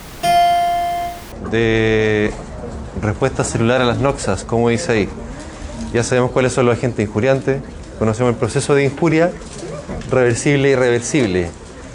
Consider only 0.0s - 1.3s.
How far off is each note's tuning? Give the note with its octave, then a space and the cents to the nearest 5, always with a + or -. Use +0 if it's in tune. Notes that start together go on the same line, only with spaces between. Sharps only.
F4 -5